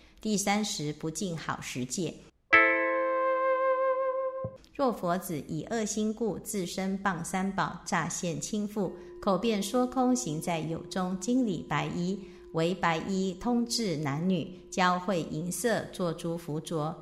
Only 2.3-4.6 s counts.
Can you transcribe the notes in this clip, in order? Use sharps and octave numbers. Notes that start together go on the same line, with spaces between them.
E4 A4 C5